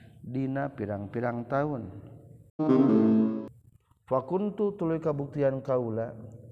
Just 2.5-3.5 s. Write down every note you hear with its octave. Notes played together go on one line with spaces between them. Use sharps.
D#3
C3
C#3
A2